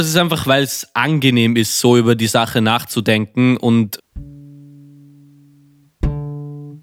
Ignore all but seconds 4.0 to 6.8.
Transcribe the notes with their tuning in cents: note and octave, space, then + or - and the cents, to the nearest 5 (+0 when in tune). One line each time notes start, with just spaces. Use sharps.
D3 -45
D3 -15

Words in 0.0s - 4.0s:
es ist einfach, weil es angenehm ist, so über die Sache nachzudenken und